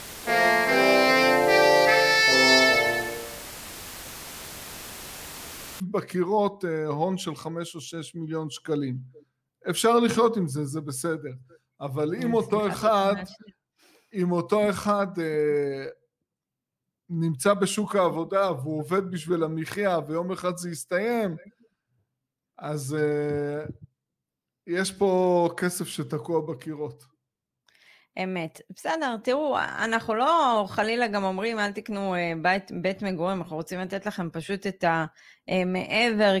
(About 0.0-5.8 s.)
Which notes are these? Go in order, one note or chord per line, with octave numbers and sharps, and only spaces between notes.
F3 A3 A#3
E3 G3 C4
D3 F3
G4
A4
C3 E3
A#2 D3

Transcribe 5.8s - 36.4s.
בקירות אה, הון של חמש או שש מיליון שקלים. אפשר לחיות עם זה, זה בסדר. אבל אם אותו אחד, אם אותו אחד אה, נמצא בשוק העבודה והוא עובד בשביל המחיה ויום אחד זה יסתיים, אז אה, יש פה כסף שתקוע בקירות. אמת. בסדר, תראו, אנחנו לא חלילה גם אומרים אל תקנו אה, בית, בית מגורים, אנחנו רוצים לתת לכם פשוט את המעבר